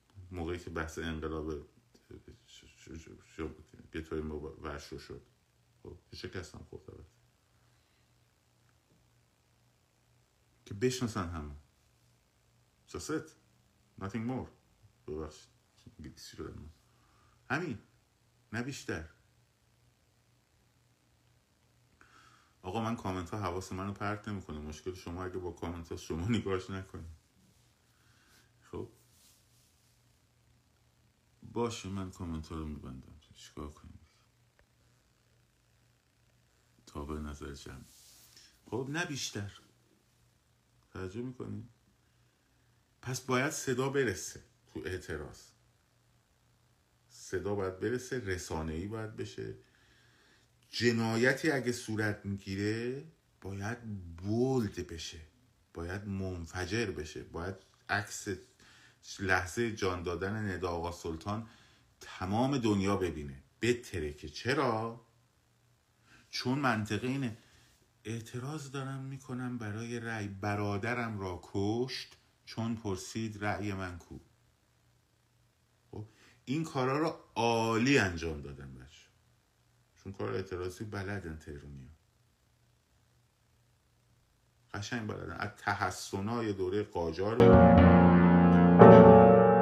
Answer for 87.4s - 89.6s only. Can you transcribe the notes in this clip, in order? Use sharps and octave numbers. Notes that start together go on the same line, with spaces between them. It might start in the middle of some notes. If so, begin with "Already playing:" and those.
Already playing: A#2 F#3 A#3 C#4 F#4
F2
F2
A#2 F#3 A3